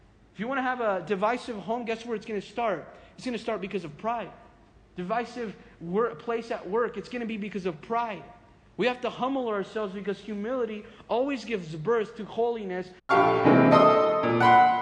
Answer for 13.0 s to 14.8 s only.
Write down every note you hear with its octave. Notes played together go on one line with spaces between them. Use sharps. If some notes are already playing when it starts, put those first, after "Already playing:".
A#1 G4 A4 F5 C#6 F6
C3 E3 G#3 A#3 C4
A4 D#5 C6 D#6 E6
A#2
F#5 B5 C6